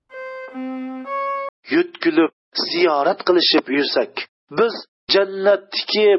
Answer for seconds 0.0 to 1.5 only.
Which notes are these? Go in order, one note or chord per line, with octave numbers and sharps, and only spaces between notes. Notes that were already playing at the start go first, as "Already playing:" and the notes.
C5
C4
C#5